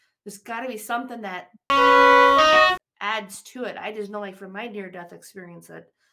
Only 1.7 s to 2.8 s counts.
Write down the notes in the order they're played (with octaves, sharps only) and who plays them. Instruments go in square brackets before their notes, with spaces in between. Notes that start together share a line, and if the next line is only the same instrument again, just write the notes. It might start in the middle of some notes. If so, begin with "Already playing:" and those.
Already playing: [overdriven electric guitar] C#4
[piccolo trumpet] B4
[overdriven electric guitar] D#4 [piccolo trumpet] D#5
[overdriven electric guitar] F#4